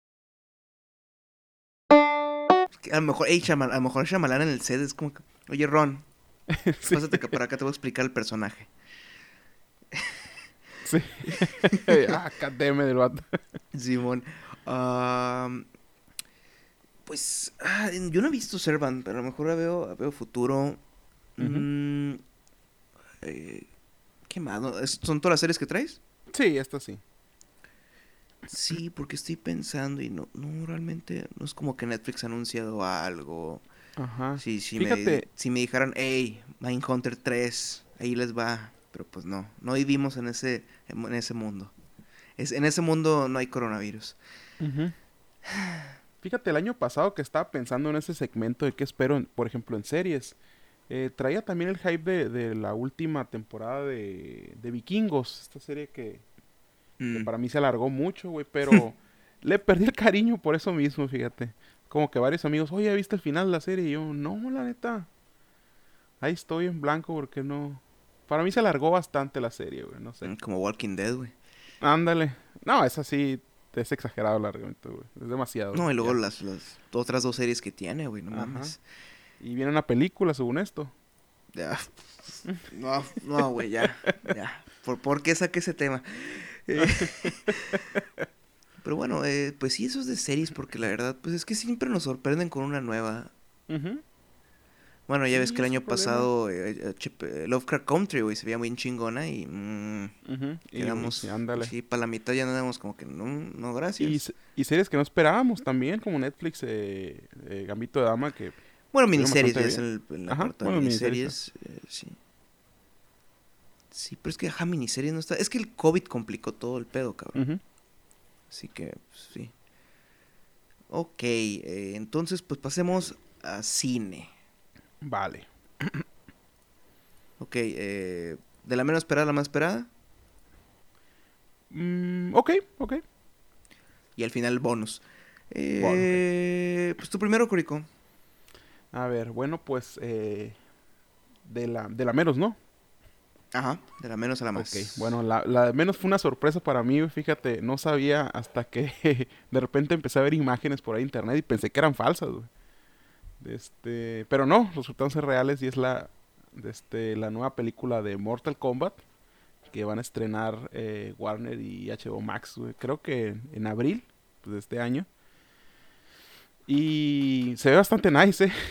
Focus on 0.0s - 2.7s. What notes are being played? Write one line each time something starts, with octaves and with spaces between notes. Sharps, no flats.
D4
F#4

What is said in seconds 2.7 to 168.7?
a lo mejor, hey, a lo mejor Shyamalan en el set es como que, oye, Ron, pásate que para acá te voy a explicar el personaje. sí. ah, KTM del vato. Simón. pues, ah, yo no he visto Servant, pero a lo mejor la veo, veo futuro. Mm, eh, ¿Qué más? ¿Son todas las series que traes? Sí, esta sí. Sí, porque estoy pensando y no, no, realmente no es como que Netflix ha anunciado algo. Ajá. Sí, sí, Me, si me dijeran, hey, Mindhunter 3, ahí les va. Pero pues no, no vivimos en ese, en ese mundo. Es, en ese mundo no hay coronavirus. Fíjate, el año pasado que estaba pensando en ese segmento de qué espero, por ejemplo, en series. Eh, traía también el hype de, de la última temporada de, de Vikingos, esta serie que, Mm. para mí se alargó mucho, güey, pero le perdí el cariño por eso mismo, fíjate. Como que varios amigos, oye, ¿viste el final de la serie? Y yo, no, la neta. Ahí estoy en blanco porque no... Para mí se alargó bastante la serie, güey, no sé. Como Walking Dead, güey. Ándale. No, es así. es exagerado largamente, güey. Es demasiado. No, y luego ya. las, las otras dos series que tiene, güey, no Ajá. mames. Y viene una película, según esto. Ya. No, no, güey, ya. Ya. ¿Por, ¿Por qué saqué ese tema? Eh, Pero bueno, eh, pues sí, eso es de series, porque la verdad, pues es que siempre nos sorprenden con una nueva. Bueno, ya ves que el año pasado eh, eh, eh, Lovecraft Country, güey, se veía muy chingona y mm. Y- quedamos. y ándale. Sí, para la mitad ya andamos como que no, no, gracias. Y, y series que no esperábamos también, como Netflix, eh, eh, Gambito de Dama, que Bueno, miniseries, es en, el, en la Ajá, parte bueno, de miniseries, miniseries, eh, sí. Sí, pero es que, ajá, miniseries no está... Es que el COVID complicó todo el pedo, cabrón. Así que, pues, sí. Ok, eh, entonces, pues pasemos a cine. vale. Ok, eh, de la menos esperada a la más esperada. Mm, ok, ok. Y al final, bonus. Eh, Pues tu primero, Curico. A ver, bueno, pues eh, de la de la menos, ¿no? Ajá, de la menos a la más. Ok, bueno, la, la de menos fue una sorpresa para mí, fíjate, no sabía hasta que de repente empecé a ver imágenes por ahí en internet y pensé que eran falsas, güey. Este, pero no, resultaron ser reales y es la, este, la nueva película de Mortal Kombat que van a estrenar eh, Warner y HBO Max, güey. Creo que en, en abril pues, de este año. Y se ve bastante nice, eh,